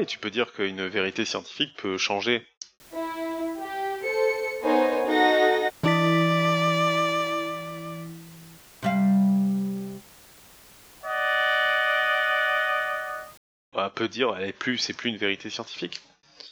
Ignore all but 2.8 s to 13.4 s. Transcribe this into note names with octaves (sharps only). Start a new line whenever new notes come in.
E4
G4
A4 C5 C#7
B3 D#4 A#4 C5 C#5 G#5
D#4 F#4 A4 D#5 F#5 A#6
E3 E4 D5 B6
C3 G3 F5
D5 D#5 F#5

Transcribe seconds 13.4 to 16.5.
On peut dire, elle est plus, c'est plus une vérité scientifique.